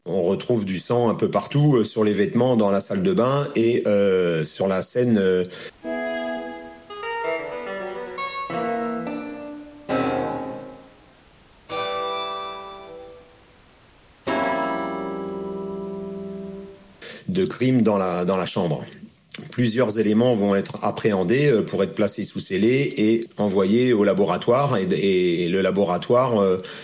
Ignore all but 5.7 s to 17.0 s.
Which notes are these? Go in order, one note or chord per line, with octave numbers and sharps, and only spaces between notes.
B3 E4 G#4
G#4
A#4
E3
D3
B3
G3
F#3
B3
F#3
C#5
E3 A#3
D4
D#2 B2 D#3 G#3 C4 C#4
E3 G3 A3 E4 D6
F2 F#3 G3 A#3 C#4 E4